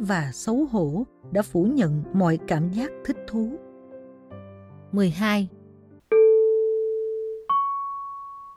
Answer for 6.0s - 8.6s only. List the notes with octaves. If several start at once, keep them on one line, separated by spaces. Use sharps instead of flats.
A4
C#6